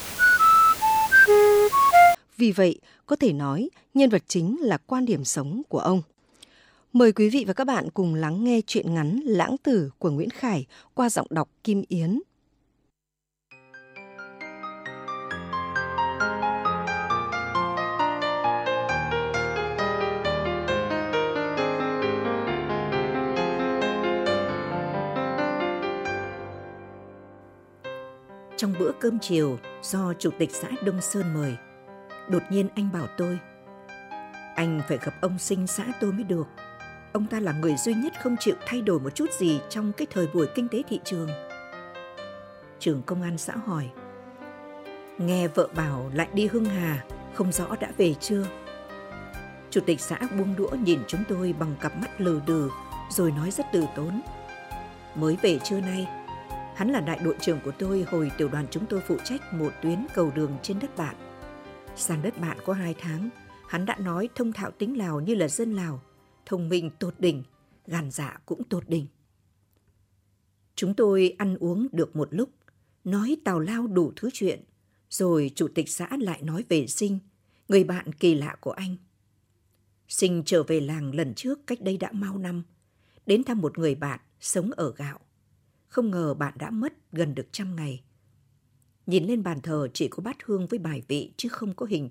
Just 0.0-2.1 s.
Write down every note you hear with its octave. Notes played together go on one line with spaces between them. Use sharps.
F#6
E6
A5
G6
G#4
C#6
F5